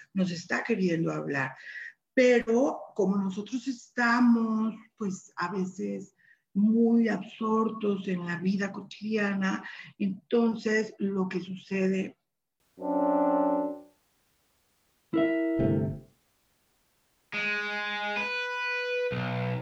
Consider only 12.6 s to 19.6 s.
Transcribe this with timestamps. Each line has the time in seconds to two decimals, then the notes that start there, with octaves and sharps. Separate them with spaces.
12.80 F#2 C4 D4
15.14 E4 A#4 E5
15.59 G1 C3 A3
17.34 G#3
18.17 B4
19.12 B1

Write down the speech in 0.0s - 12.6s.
nos está queriendo hablar pero como nosotros estamos, pues a veces muy absortos en la vida cotidiana, entonces lo que sucede